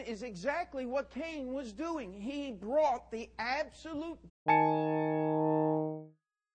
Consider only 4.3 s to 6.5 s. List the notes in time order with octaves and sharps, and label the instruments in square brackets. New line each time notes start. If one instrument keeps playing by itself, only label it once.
[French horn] D#3 [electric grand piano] G#5 A5 C#7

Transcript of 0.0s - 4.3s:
is exactly what Cain was doing. He brought the absolute